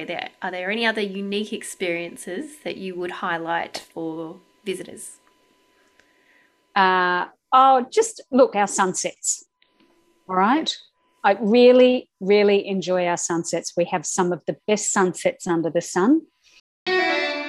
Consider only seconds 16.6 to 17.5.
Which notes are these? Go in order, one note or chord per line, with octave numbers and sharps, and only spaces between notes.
F#4
E4
D4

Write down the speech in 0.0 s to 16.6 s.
There are there any other unique experiences that you would highlight for visitors? uh, oh, just look, our sunsets. All right. I really, really enjoy our sunsets. We have some of the best sunsets under the sun,